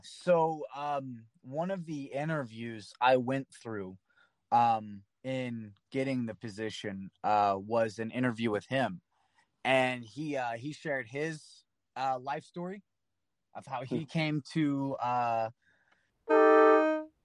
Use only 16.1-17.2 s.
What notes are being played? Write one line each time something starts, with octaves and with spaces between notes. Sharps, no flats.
D#4 G4 A4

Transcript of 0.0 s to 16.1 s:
So um, one of the interviews I went through um, in getting the position uh, was an interview with him, and he uh, he shared his uh, life story of how he came to uh,